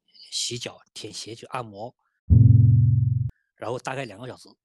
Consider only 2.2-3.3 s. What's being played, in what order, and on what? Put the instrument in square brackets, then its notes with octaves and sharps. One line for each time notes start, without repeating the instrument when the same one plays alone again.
[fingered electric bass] F2 A2 C3